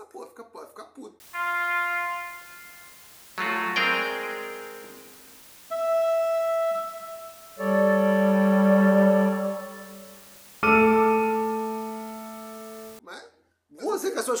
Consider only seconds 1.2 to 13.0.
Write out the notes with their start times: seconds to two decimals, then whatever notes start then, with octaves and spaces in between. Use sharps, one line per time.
1.35 F4
3.38 F#3 A3 F4 F#4
3.76 G#3 C4 G#4 A#4 D5 G5
5.71 E5
7.59 G3 A4 C#5 D5
10.63 A3 A4 D6 F6 D#7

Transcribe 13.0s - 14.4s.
mas. Você com as suas